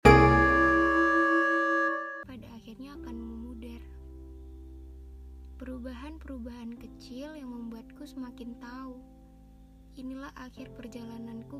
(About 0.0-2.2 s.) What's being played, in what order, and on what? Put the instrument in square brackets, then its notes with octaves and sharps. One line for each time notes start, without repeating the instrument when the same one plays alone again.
[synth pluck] C2 A#3 D7 [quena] E4 [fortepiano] G#4 [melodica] C#5 D5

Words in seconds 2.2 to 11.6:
pada akhirnya akan memudar. Perubahan-perubahan kecil yang membuatku semakin tahu, inilah akhir perjalananku